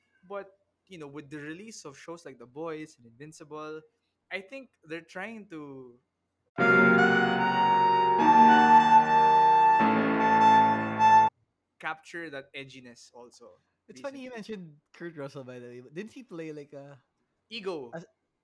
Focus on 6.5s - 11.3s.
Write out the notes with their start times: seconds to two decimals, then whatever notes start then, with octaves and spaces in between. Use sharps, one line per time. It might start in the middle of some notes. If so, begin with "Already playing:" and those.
6.58 C#2 C3 F#3 A#3 F5
6.98 F#5
7.39 A#5
8.19 D#2 D#3 A#3 A5
8.48 F#5
8.58 A5
8.79 A5
8.98 A5
9.79 A1 A2 A3 C#4
10.19 A5
10.40 A5
10.99 A5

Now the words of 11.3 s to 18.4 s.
capture that edginess also. It's funny you mentioned Kurt Russell by the way. Didn't he play like a, ego. a,